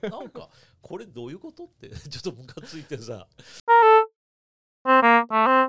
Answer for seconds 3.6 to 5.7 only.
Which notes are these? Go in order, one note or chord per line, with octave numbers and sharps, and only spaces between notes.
A#4
A4
C4
A#3
A3
C4